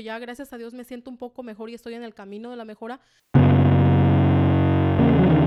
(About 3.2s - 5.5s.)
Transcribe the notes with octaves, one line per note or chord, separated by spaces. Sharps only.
F#2 C#3 B3
E2 C#3 A#3
F#3
D#3